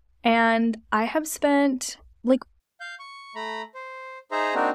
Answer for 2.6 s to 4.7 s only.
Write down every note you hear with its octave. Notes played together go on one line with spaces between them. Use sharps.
F5 G6
C#6
A3 A#5 B5
C5
D#4 G#4 C5 E5 A#5
A#3 C4 D4 D#4 F#4